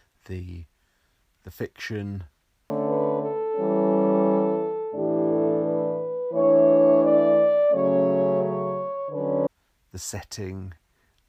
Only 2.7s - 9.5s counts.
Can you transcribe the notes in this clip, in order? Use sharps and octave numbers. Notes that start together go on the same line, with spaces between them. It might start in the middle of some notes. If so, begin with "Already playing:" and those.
Already playing: D3 A3 C#4
B4
A4
E3 G3 C#4
A2 E3 A3 D4 G4
A4
B4
E3 A3 D4 C#5
D5
C#3 F#3 A3 C#4 C#5
C#5
D3 F#3 C#4 B4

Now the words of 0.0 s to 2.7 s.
the the fiction